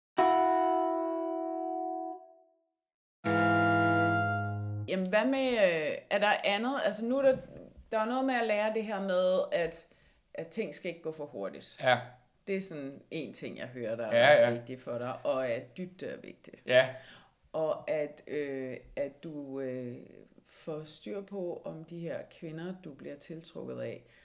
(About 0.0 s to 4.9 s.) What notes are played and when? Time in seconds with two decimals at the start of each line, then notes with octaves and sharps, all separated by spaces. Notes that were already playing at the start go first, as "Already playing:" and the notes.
0.18 E4 F#4
3.26 G#2 E3 F5